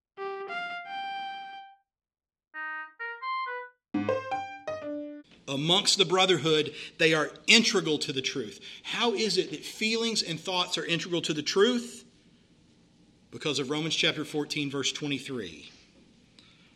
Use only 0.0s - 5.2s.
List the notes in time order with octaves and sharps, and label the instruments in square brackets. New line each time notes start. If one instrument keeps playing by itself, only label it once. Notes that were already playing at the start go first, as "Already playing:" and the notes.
[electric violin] G4
F5
G5
[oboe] D#4
A#4
C6
B4
[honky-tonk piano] G#2
C5
G5
D#5
D4